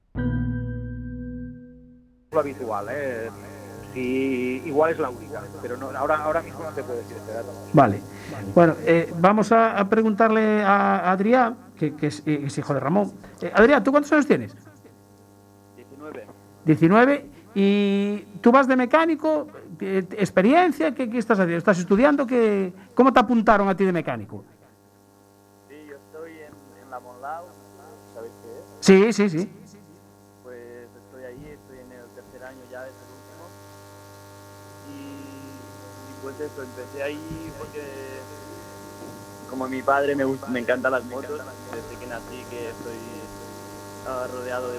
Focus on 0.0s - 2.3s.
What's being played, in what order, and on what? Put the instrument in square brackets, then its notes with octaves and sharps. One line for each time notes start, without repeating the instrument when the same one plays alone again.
[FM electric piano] A#1 A#2 D#3 B3 B4 G6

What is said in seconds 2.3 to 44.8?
lo habitual. ¿eh? Sí, igual es la única, pero no, ahora, ahora mismo no te puedo decir este dato. Vale. Bueno, eh, vamos a, a preguntarle a Adrián, que, que es, eh, es hijo de Ramón. Eh, Adrián, ¿tú cuántos años tienes? 19. 19. ¿Y tú vas de mecánico? ¿Experiencia? ¿Qué, qué estás haciendo? ¿Estás estudiando? ¿Qué, ¿Cómo te apuntaron a ti de mecánico? Sí, yo estoy en, en la Monlau, ¿sabéis qué es? Sí, sí, sí. Pues estoy ahí, estoy en el tercer año ya, es el último. Y, y pues eso, empecé ahí porque como mi padre me, gusta, me encantan las motos, desde que nací que estoy rodeado de